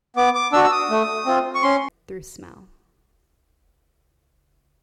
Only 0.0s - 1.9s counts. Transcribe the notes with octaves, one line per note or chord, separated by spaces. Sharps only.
B3 D6
D6
D4 F#4 E6
E6
D#6
A3
C4 F4
C#6
C#4 C6